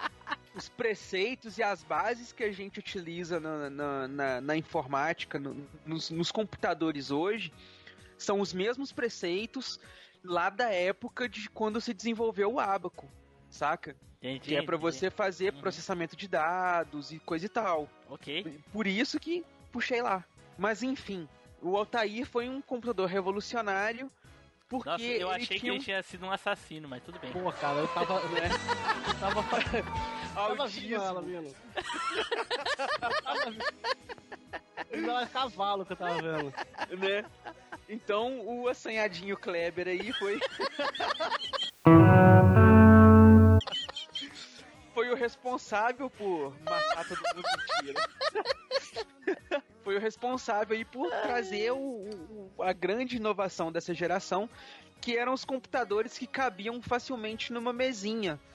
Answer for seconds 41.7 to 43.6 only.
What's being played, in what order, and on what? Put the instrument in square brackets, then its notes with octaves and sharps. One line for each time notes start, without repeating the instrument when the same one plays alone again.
[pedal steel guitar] E3
[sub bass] F#2
[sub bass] G#2 [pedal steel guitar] F#3
[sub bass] A2
G#2
F#2
[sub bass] F#2 [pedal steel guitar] A3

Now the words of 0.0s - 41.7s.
Os preceitos e as bases que a gente utiliza na, na, na- na informática, no- nos, nos computadores hoje, são os mesmos preceitos lá da época de quando se desenvolveu o Abaco, saca? Entendi, Que é pra entendi. você fazer Uhum. processamento de dados e coisa e tal. Ok. Por isso que puxei lá. Mas enfim, o Altair foi um computador revolucionário porque Nossa, eu achei que tinha ele tinha sido um assassino, mas tudo bem. Pô, cara, eu tava. Né, eu tava. Tava vindo ela vindo. É cavalo que eu tava vendo. né? Então o assanhadinho Kleber aí foi.